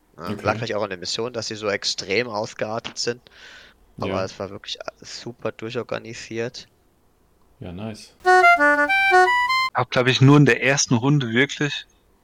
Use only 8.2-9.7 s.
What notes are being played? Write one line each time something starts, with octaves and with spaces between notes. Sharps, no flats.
F#4
F5
D4
D4
G5
F#4
B5
C6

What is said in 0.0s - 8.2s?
Mhm. Okay. Lag vielleicht auch an der Mission, dass sie so extrem ausgeartet sind. Aber ja. es war wirklich super durchorganisiert. Ja, nice.